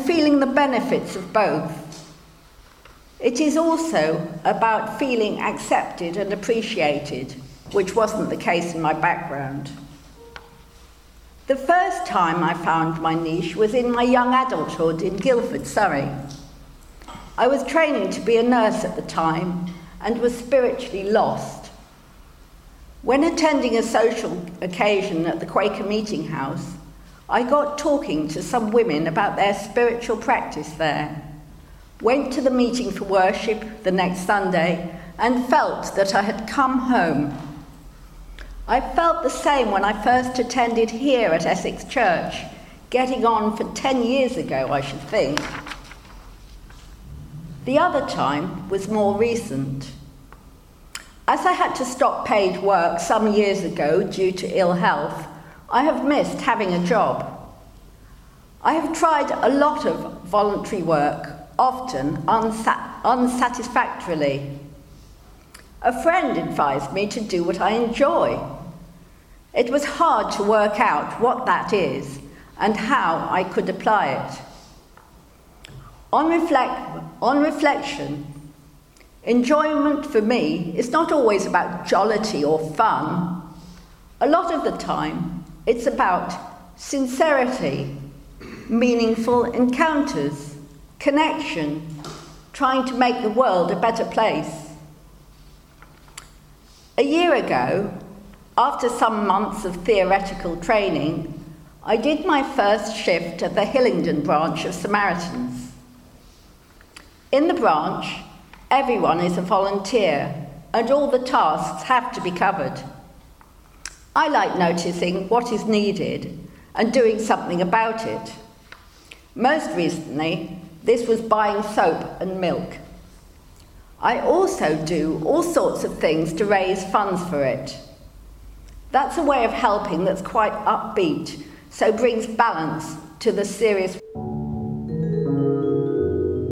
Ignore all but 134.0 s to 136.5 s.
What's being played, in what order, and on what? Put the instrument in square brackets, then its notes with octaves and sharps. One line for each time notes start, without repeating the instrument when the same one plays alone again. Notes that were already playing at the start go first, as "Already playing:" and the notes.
Already playing: [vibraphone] A4
[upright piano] D2
D2
[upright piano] E3 [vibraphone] A#4
[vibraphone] G#4
A4
[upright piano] C#3
[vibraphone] D#4
[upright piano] C#3 [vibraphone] F4
[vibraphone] F#4
[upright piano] F2
[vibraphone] E4
[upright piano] C3 [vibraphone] E4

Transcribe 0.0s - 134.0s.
feeling the benefits of both. It is also about feeling accepted and appreciated which wasn't the case in my background. The first time I found my niche was in my young adulthood in Guildford, Surrey. I was training to be a nurse at the time and was spiritually lost. When attending a social occasion at the Quaker Meeting House, I got talking to some women about their spiritual practice there. Went to the meeting for worship the next Sunday and felt that I had come home I felt the same when I first attended here at Essex Church, getting on for 10 years ago, I should think. The other time was more recent. As I had to stop paid work some years ago due to ill health, I have missed having a job. I have tried a lot of voluntary work, often unsa- unsatisfactorily. A friend advised me to do what I enjoy. It was hard to work out what that is and how I could apply it. On, reflect, on reflection, enjoyment for me is not always about jollity or fun. A lot of the time, it's about sincerity, meaningful encounters, connection, trying to make the world a better place. A year ago, after some months of theoretical training, I did my first shift at the Hillingdon branch of Samaritans. In the branch, everyone is a volunteer and all the tasks have to be covered. I like noticing what is needed and doing something about it. Most recently, this was buying soap and milk. I also do all sorts of things to raise funds for it. That's a way of helping that's quite upbeat, so brings balance to the serious